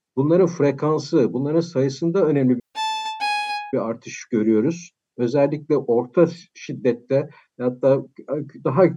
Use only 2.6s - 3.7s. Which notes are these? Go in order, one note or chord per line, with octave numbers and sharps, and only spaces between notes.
A5
G#5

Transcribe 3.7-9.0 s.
bir artış görüyoruz özellikle orta şiddette hatta daha